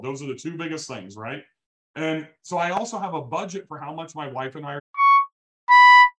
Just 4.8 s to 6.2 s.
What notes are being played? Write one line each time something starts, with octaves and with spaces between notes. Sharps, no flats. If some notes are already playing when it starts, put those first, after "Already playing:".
C#6
B5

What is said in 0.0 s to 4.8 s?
Those are the two biggest things, right? And so I also have a budget for how much my wife and I are